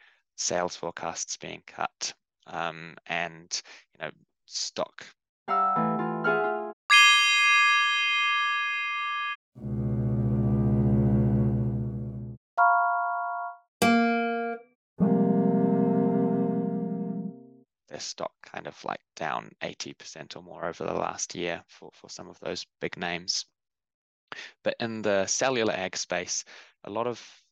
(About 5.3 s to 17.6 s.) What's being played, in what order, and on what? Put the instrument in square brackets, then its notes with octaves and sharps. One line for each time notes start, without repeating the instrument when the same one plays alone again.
[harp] G3 F5 F#5 A#5 E6
E3 A3
E3 F4
F4 G#4 E5 F#5 F6
F4
[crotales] D6 G#6 C7 D#7 G7
[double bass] C#2 B2
[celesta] F5 A#5 B5 C#6 F6
[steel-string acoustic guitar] A#3
[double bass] C3 A#3 [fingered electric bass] F3 G3 G#3